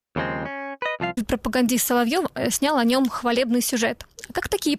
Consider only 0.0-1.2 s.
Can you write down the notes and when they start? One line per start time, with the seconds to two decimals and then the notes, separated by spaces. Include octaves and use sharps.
0.16 D#2 C#3 F3 G#3 C4
0.45 C#4
0.82 B4 D#5
1.00 C2 F3 F4 F5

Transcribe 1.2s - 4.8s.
же пропагандист Соловьев э, снял о нем хвалебный сюжет. Как такие